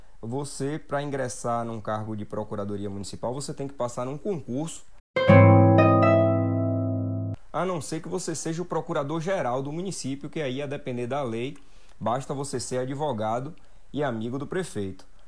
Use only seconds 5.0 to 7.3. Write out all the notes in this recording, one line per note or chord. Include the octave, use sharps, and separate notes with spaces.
C5
G#2 E3 G#3 C4 C#5
D#5
E5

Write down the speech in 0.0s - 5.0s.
Você para ingressar num cargo de procuradoria municipal, você tem que passar num concurso,